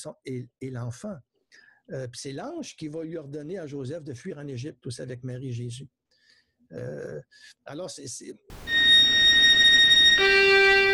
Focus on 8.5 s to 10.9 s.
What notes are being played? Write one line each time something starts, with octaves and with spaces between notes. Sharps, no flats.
A#6
G4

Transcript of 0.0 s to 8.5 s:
et, l'enfant. C'est l'ange qui va lui ordonner à Joseph de fuir en Égypte, aussi avec Marie Jésus. Alors, c'est,